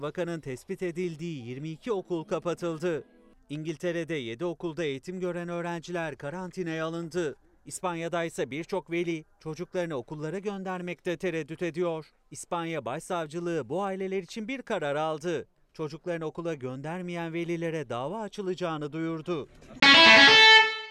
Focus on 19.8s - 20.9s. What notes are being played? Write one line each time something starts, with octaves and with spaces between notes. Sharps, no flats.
C#4
E4
A3
C#4
A4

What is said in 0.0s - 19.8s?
vakanın tespit edildiği 22 okul kapatıldı. İngiltere'de 7 okulda eğitim gören öğrenciler karantinaya alındı. İspanya'da ise birçok veli çocuklarını okullara göndermekte tereddüt ediyor. İspanya Başsavcılığı bu aileler için bir karar aldı. Çocuklarını okula göndermeyen velilere dava açılacağını duyurdu.